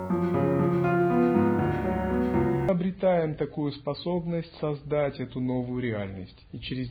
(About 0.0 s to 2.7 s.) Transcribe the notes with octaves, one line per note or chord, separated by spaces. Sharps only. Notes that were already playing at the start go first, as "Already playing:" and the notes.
Already playing: F#2
F3
C#3
F3
F4
B3
G#2
D2
F#3
B3
C#2